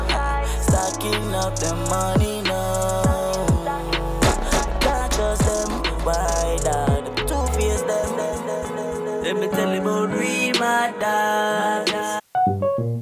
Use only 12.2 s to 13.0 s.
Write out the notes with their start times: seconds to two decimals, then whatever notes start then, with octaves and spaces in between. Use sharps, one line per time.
12.35 F#5
12.47 G2
12.62 C#5
12.78 A#2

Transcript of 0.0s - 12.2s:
Stacking up the money now. Can't trust them. Why that? Two fierce them. Let me tell you about real mad dogs.